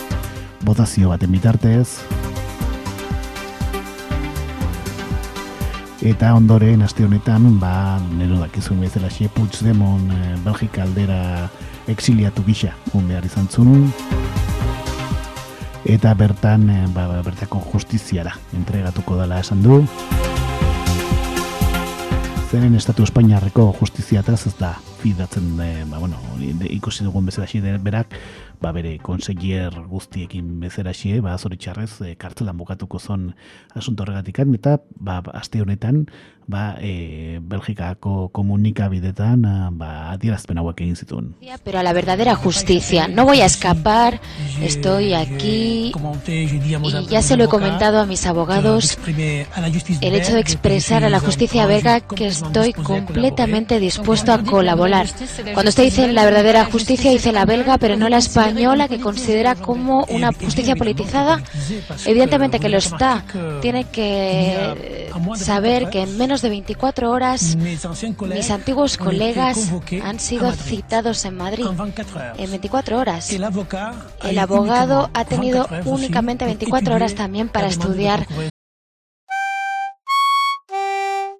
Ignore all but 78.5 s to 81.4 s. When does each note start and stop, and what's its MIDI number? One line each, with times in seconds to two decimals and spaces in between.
79.31 79.86 79
80.09 80.52 85
80.72 81.29 67